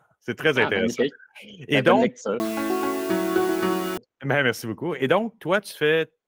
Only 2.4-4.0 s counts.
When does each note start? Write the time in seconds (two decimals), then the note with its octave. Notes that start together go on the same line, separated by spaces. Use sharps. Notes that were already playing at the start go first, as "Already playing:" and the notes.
Already playing: A3 E4
2.57 C#4
2.70 F#4
2.83 C#4
3.09 F#3 E4
3.36 F#4
3.49 E4
3.62 F#3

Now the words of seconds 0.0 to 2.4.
C'est très Ah, intéressant. magnifique. Et La donc,